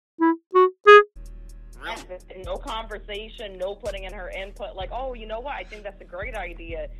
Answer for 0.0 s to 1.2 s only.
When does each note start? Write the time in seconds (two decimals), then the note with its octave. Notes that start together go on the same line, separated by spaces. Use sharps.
0.21 E4
0.54 F#4
0.87 G#4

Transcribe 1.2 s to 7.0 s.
Really? No conversation, no putting in her input. Like, oh, you know what? I think that's a great idea.